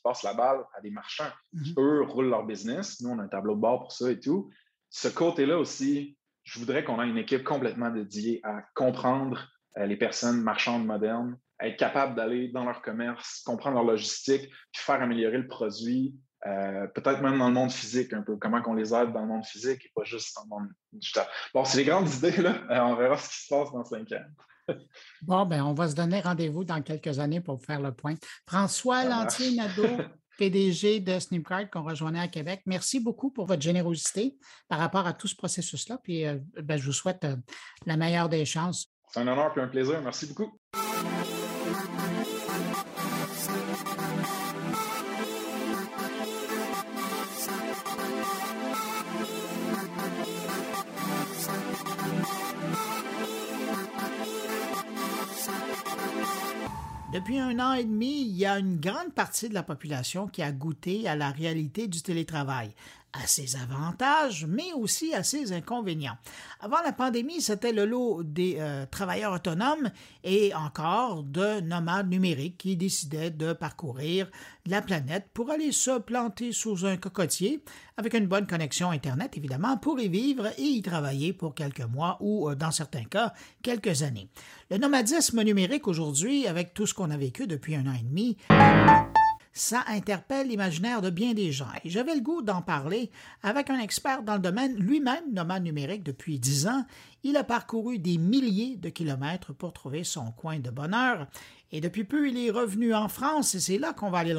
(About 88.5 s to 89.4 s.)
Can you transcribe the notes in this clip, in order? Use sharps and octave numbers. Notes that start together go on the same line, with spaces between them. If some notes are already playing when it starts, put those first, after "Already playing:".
Already playing: A1 G#2 D#3
G#5
A5
A5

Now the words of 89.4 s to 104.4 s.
ça interpelle l'imaginaire de bien des gens. Et j'avais le goût d'en parler avec un expert dans le domaine, lui-même nomade numérique depuis dix ans. Il a parcouru des milliers de kilomètres pour trouver son coin de bonheur. Et depuis peu, il est revenu en France et c'est là qu'on va aller le